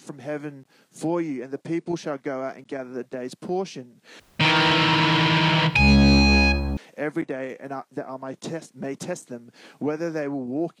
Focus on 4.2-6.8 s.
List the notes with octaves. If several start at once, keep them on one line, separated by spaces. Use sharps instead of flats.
D#3 E3
C#2 G#5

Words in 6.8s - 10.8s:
every day, and I, that I may test, may test them whether they will walk